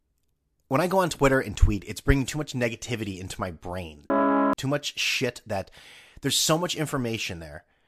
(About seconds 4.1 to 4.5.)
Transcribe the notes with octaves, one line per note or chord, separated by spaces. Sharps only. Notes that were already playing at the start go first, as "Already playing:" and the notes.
Already playing: G#3 C#4 E4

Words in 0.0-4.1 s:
when I go on Twitter and tweet, it's bringing too much negativity into my brain,